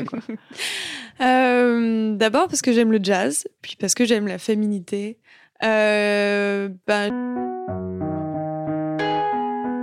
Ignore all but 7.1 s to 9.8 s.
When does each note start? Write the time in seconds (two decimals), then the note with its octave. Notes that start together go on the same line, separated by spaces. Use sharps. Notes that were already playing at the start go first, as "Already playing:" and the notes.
Already playing: B3
7.36 F#4
7.68 F#2
8.01 D#3
8.34 D#3
8.67 D#3
8.99 G#4 B4
9.32 B3
9.64 B3